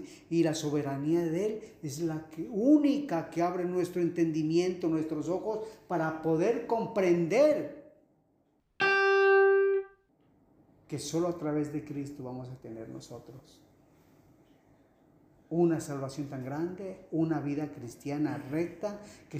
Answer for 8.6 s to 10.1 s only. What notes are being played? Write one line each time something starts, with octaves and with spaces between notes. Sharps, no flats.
G4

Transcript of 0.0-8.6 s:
y la soberanía de Él es la única que abre nuestro entendimiento, nuestros ojos, para poder comprender